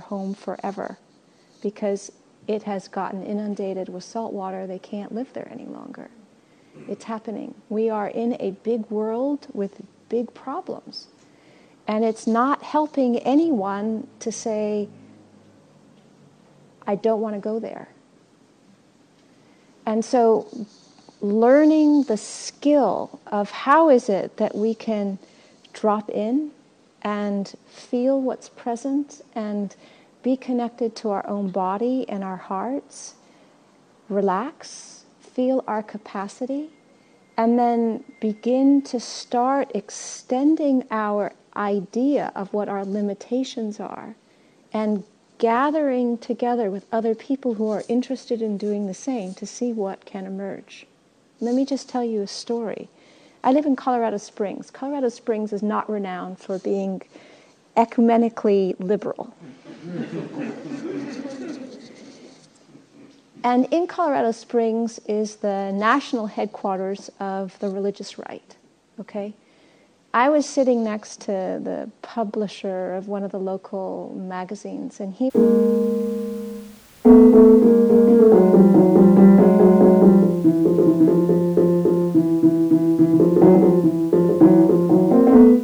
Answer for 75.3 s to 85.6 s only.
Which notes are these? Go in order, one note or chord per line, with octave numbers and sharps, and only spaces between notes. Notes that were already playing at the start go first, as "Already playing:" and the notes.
G#3 A#3
A3 B3
A3 B3
G#3 A#3
G#3 A#3
A#3
A3
F#3 G#3
F3 G3
E3 F#3
F3 G3
F3 G3
F#3 G#3
F#3 G#3
F#3 G#3
F3 G3
F3
E3
F3
F3
E3
E3
F3
F3
F3
F3
E3
E3
E3
E3
E3
F3
F3
E3 F#3
F#3
F3
E3
F3
F3
E3 F#3
F3
E3 F#3
A#3 C4
C4
A3 B3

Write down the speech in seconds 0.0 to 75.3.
home forever because it has gotten inundated with salt water. They can't live there any longer. It's happening. We are in a big world with big problems. And it's not helping anyone to say, I don't want to go there. And so learning the skill of how is it that we can drop in and feel what's present and be connected to our own body and our hearts, relax, feel our capacity, and then begin to start extending our idea of what our limitations are and gathering together with other people who are interested in doing the same to see what can emerge. Let me just tell you a story. I live in Colorado Springs. Colorado Springs is not renowned for being ecumenically liberal. And in Colorado Springs is the national headquarters of the religious right. Okay? I was sitting next to the publisher of one of the local magazines, and he